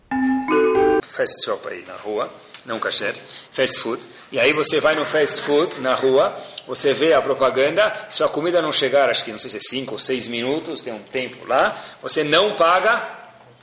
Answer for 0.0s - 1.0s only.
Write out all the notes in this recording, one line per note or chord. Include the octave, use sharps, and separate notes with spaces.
C4
D#4 F#4 A4
G4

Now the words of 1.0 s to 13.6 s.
fast shop aí na rua, não kasher, fast food, e aí você vai no fast food na rua, você vê a propaganda, se a comida não chegar, acho que não sei se é 5 ou 6 minutos, tem um tempo lá, você não paga